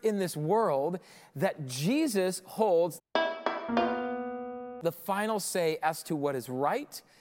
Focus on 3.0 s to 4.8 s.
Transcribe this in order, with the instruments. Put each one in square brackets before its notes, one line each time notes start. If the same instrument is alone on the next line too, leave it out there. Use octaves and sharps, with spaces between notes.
[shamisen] E4
E4
[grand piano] A#3
[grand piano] B3 [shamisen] F4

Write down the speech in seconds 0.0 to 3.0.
in this world, that Jesus holds